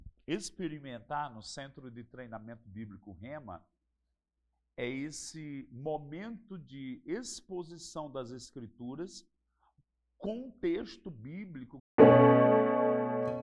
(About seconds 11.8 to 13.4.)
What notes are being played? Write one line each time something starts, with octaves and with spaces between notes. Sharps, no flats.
B2 A3 C#4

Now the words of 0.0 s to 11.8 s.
experimentar no Centro de Treinamento Bíblico Rema é esse momento de exposição das Escrituras com um texto bíblico